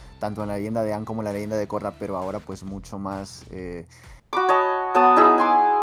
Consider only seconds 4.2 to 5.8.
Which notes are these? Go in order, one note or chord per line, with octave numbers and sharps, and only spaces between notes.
F#4 B5 D6
C#5 D#5 A5
F#3 B3 A5 D#6
D#4 E4 G#4
G#5 C6 D6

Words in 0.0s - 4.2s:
tanto en la leyenda de Aang como en la leyenda de Korra, pero ahora pues mucho más eh,